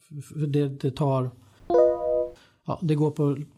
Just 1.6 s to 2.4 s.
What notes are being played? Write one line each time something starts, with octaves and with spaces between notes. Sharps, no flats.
F4 B4 D#5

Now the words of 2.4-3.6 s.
ja, det går på,